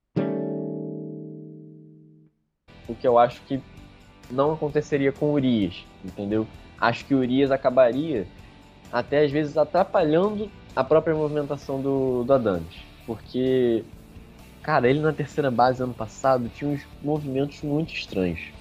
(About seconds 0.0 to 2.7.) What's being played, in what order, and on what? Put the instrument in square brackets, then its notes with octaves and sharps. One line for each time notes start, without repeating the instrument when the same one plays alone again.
[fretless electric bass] D#3 G3 A3 C#4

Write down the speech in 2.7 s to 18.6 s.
O que eu acho que não aconteceria com o Urias, entendeu? Acho que o Urias acabaria até às vezes atrapalhando a própria movimentação do, do. Porque, cara, ele na terceira base ano passado tinha uns movimentos muito estranhos.